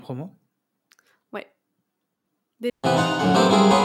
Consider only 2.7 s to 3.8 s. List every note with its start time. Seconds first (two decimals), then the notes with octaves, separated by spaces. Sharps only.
2.84 C3 E3 B3 B4
2.96 D#4 F4 F#5 A#5
3.19 F#2 A#2 D3 F#5
3.34 A3 B3 C4 D4 G4 A#4
3.49 G3 E4 F4 G#4 A#4
3.71 A#3 B3 F4 G#4 B4 C#5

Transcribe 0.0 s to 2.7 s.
promo? Ouais. Dès